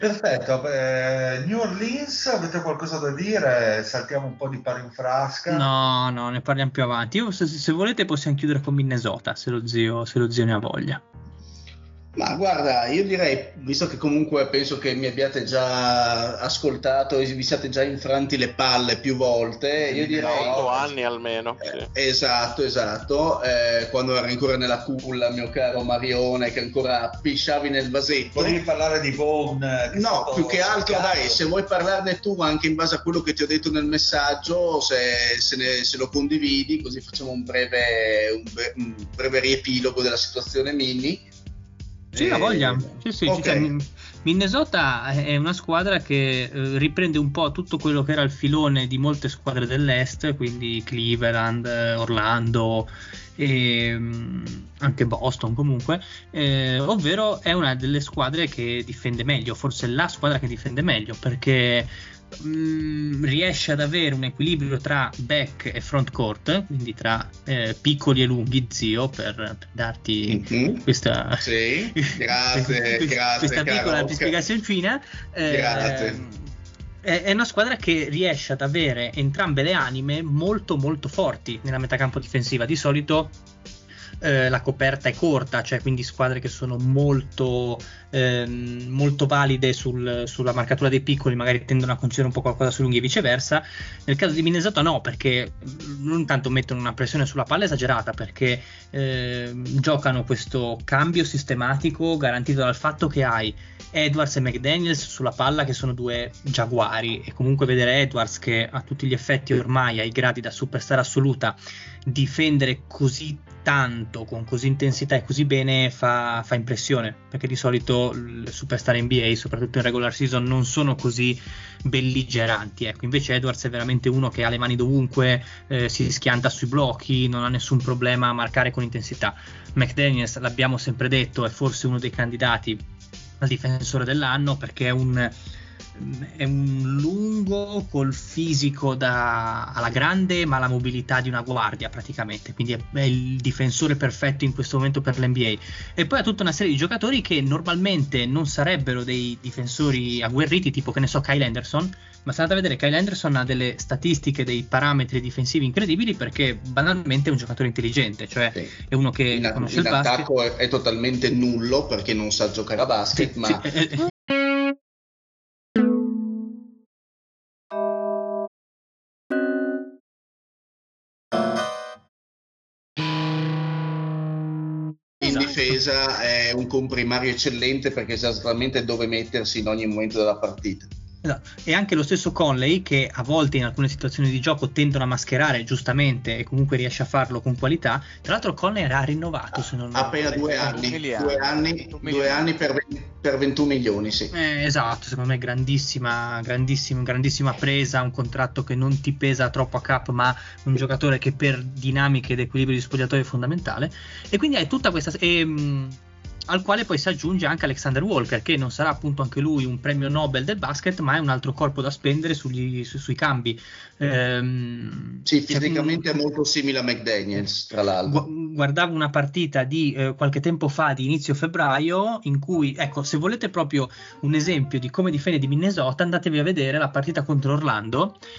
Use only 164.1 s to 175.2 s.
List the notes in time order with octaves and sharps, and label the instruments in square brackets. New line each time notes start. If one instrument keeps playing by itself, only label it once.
[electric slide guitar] C#4
[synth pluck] A3 B3
[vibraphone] G#3 G4 D#5 E5 B5 D6
[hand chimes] C4 C#4 F#4 D#5 F#6
[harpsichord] A#2 D3 E3 F#3 A3
B4 C5 D5 D#5 F#5 G5
[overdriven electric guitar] D#3 B4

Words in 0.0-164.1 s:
Perfetto, eh, New Orleans, avete qualcosa da dire? Saltiamo un po' di pari in frasca. No, no, ne parliamo più avanti. Io, se, se volete possiamo chiudere con Minnesota, se lo zio, se lo zio ne ha voglia. Ma guarda, io direi, visto che comunque penso che mi abbiate già ascoltato e vi siate già infranti le palle più volte, io direi... 8 anni almeno. Eh, sì. Esatto, esatto. Eh, quando eri ancora nella culla, mio caro Marione, che ancora pisciavi nel vasetto. Volevi parlare di Bone? No, più che altro cazzo. dai, se vuoi parlarne tu anche in base a quello che ti ho detto nel messaggio, se, se, ne, se lo condividi, così facciamo un breve, un, un breve riepilogo della situazione mini sì, la voglia. Sì, sì, okay. cioè, Minnesota è una squadra che eh, riprende un po' tutto quello che era il filone di molte squadre dell'est, quindi Cleveland, Orlando, e, mm, anche Boston comunque, eh, ovvero è una delle squadre che difende meglio, forse la squadra che difende meglio, perché mh, mm, riesce ad avere un equilibrio tra back e front court, quindi tra eh, piccoli e lunghi, zio, per, per darti Mhm. questa, Sì, grazie, questa, grazie, questa piccola spiegazione eh, Grazie. è, è una squadra che riesce ad avere entrambe le anime molto molto forti nella metacampo difensiva. Di solito eh, la coperta è corta, cioè quindi squadre che sono molto, ehm, molto valide sul- sulla marcatura dei piccoli, magari tendono a concedere un po' qualcosa sui lunghi e viceversa. Nel caso di Minnesota no, perché non tanto mettono una pressione sulla palla esagerata, perché ehm, giocano questo cambio sistematico garantito dal fatto che hai Edwards e McDaniels sulla palla che sono due giaguari e comunque vedere Edwards che a tutti gli effetti ormai ai gradi da superstar assoluta difendere così tanto con così intensità e così bene fa, fa impressione perché di solito le superstar NBA soprattutto in regular season non sono così belligeranti ecco. Invece Edwards è veramente uno che ha le mani dovunque eh, si schianta sui blocchi non ha nessun problema a marcare con intensità. McDaniels l'abbiamo sempre detto è forse uno dei candidati al difensore dell'anno perché è un, è un lungo col fisico da, alla grande ma la mobilità di una guardia praticamente. Quindi è, è il difensore perfetto in questo momento per l'NBA e poi ha tutta una serie di giocatori che normalmente non sarebbero dei difensori agguerriti tipo che ne so Kyle Anderson. Ma se andate a vedere Kyle Anderson ha delle statistiche dei parametri difensivi incredibili perché banalmente è un giocatore intelligente. Cioè Sì. è uno che In, conosce in il basket. attacco è, è totalmente nullo perché non sa giocare a basket, Sì, ma sì, in